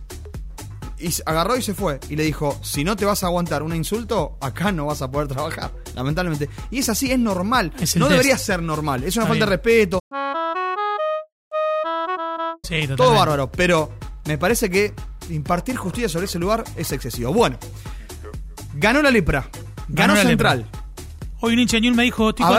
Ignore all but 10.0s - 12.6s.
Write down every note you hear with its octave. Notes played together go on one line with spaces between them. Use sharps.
C#4
E4
F#4
G#4
D#5
D#5
E4
F#4
E4
E4